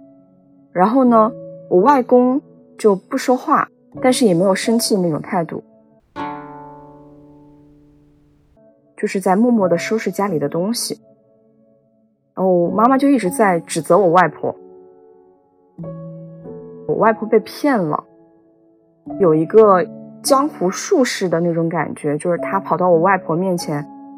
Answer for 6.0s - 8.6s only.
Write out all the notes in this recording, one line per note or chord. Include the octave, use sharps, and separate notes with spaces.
D3 F#3 C#4 D4